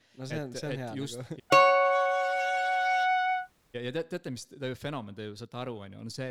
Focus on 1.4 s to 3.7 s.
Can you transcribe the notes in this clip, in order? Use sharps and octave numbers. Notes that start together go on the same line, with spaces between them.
C#5 F#5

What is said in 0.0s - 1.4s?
no see on, see on hea. just nagu.